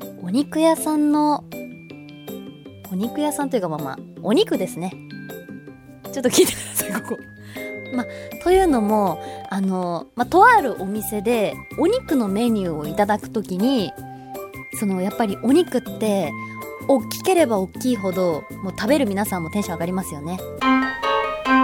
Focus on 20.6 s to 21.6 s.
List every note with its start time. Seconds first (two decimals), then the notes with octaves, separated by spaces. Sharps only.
20.61 C4 C6
20.82 A#5
21.03 D#4 A4 C#5
21.24 D#5
21.45 C4 C5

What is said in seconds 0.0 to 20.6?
お肉屋さんのお肉屋さんというかまあまあお肉ですね。ちょっと聞いてくださいここ。ま、というのも、あの、ま、とあるお店でお肉のメニューをいただくときに、その、やっぱりお肉って、大きければ大きいほど、もう食べる皆さんもテンション上がりますよね。